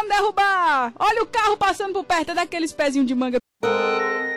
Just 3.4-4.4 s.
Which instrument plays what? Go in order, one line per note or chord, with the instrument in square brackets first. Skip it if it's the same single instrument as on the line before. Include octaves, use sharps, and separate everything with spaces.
[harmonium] G#3 C4 [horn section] A4 [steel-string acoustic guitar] A#4 F#5 [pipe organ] G5 D#6 F#6
[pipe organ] A#6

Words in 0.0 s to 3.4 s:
me derrubar. Olha o carro passando por perto é daqueles pezinhos de manga